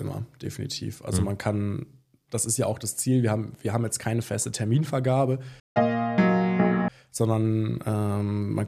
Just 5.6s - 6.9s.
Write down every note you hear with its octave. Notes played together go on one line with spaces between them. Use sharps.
A#2 D#5 F5
F#3
B1